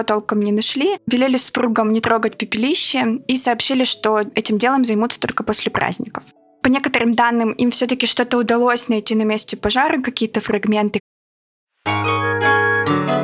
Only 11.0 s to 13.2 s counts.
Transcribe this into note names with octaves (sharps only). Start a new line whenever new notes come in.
G#2 A#4 C#5 F5
A#4 C#5 D#5 D#6
A#4 G#6
C#4 D4 G#4 G#6
D3 F#3 A#5 D6
B3 G#4 B4 E5